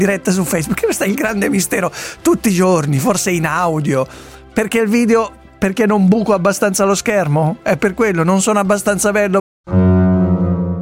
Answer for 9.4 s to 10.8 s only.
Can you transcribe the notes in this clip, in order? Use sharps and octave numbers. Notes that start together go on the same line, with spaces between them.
F#2
F2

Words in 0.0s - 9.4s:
diretta su Facebook? Questo è il grande mistero. Tutti i giorni forse in audio perché il video perché non buco abbastanza lo schermo? È per quello, non sono abbastanza bello